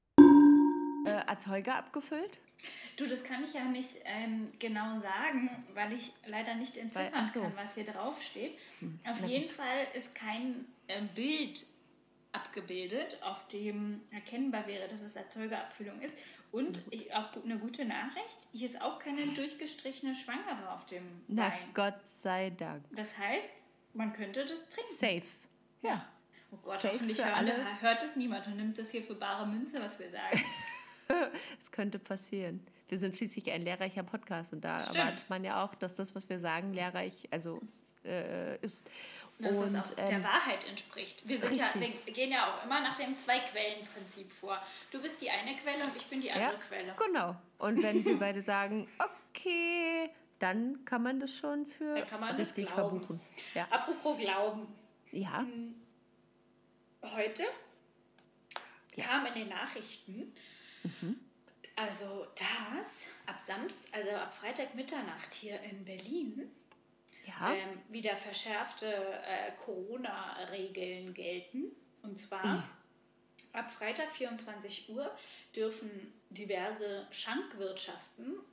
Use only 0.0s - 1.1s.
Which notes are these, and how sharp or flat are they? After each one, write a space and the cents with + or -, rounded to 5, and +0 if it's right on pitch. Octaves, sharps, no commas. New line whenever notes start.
D4 -20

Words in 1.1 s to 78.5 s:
äh, Erzeuger abgefüllt? Du, das kann ich ja nicht ähm, genau sagen, weil ich leider nicht entziffern so. kann, was hier drauf steht. Auf na jeden Fall ist kein äh, Bild abgebildet, auf dem erkennbar wäre, dass es Erzeugerabfüllung ist. Und ich, auch eine gute Nachricht, hier ist auch keine durchgestrichene Schwangere auf dem Na Wein. Gott sei Dank. Das heißt, man könnte das trinken. Safe. Ja. Oh Gott, Safe hoffentlich hören, alle. hört es niemand und nimmt das hier für bare Münze, was wir sagen. Es könnte passieren. Wir sind schließlich ein lehrreicher Podcast und da Stimmt. erwartet man ja auch, dass das, was wir sagen, lehrreich also äh, ist. Dass und das auch der ähm, Wahrheit entspricht. Wir, sind ja, wir gehen ja auch immer nach dem Zwei-Quellen-Prinzip vor. Du bist die eine Quelle und ich bin die ja, andere Quelle. genau. Und wenn wir beide sagen, okay, dann kann man das schon für das richtig verbuchen. Ja. Apropos Glauben. ja. Heute Yes. kam in den Nachrichten, Mhm. also dass ab Samstag, also ab Freitag Mitternacht hier in Berlin Ja. ähm, wieder verschärfte äh, Corona-Regeln gelten. Und zwar ab Freitag 24 Uhr dürfen diverse Schankwirtschaften,